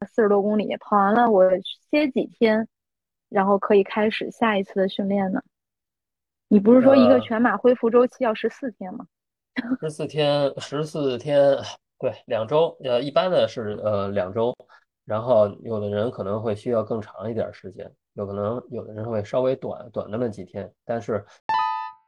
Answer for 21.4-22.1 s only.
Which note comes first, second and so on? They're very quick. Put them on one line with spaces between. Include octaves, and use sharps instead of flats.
A5 B5 D#6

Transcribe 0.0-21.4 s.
四十多公里，跑完了我歇几天，然后可以开始下一次的训练呢？你不是说一个全马恢复周期要十四天吗？十四天，十四天，对，两周，呃，一般的是呃两周，然后有的人可能会需要更长一点时间，有可能有的人会稍微短短那么几天，但是